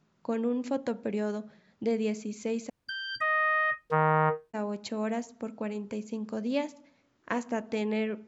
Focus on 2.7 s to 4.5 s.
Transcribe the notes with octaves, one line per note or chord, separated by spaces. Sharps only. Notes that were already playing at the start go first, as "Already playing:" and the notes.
G6
D#5
D#3